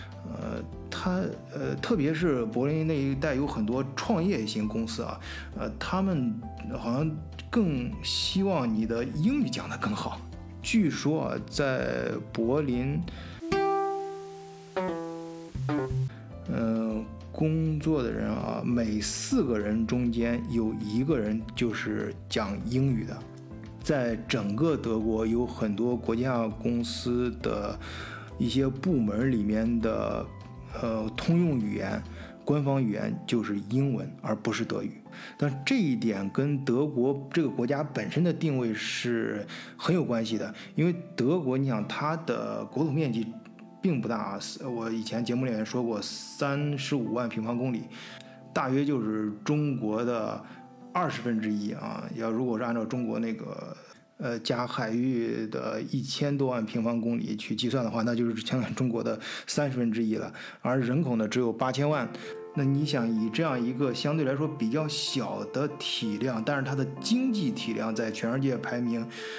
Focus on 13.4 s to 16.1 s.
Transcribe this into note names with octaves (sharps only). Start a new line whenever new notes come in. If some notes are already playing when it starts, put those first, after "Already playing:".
Already playing: E4
E3 G4
F#3
E3
C3
D3
C3
C3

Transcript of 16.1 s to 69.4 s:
嗯。工作的人啊，每四个人中间有一个人就是讲英语的。在整个德国，有很多国家公司的一些部门里面的，呃，通用语言、官方语言就是英文，而不是德语。但这一点跟德国这个国家本身的定位是很有关系的，因为德国，你想它的国土面积。并不大啊，我以前节目里面说过，三十五万平方公里，大约就是中国的二十分之一啊。要如果是按照中国那个呃加海域的一千多万平方公里去计算的话，那就是相当于中国的三十分之一了。而人口呢只有八千万，那你想以这样一个相对来说比较小的体量，但是它的经济体量在全世界排名，